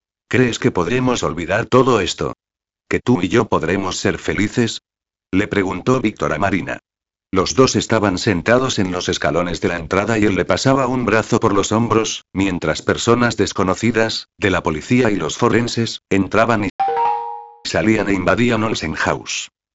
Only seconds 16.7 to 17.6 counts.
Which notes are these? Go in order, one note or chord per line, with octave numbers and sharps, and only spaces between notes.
G5
A#4
A#5
G#5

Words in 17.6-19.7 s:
salían e invadían Olsen House.